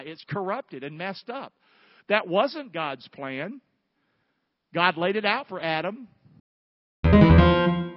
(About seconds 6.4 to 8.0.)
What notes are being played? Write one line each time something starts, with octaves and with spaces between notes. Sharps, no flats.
E2
G#3
E3
E2
F3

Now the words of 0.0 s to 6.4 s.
It's corrupted and messed up. That wasn't God's plan. God laid it out for Adam.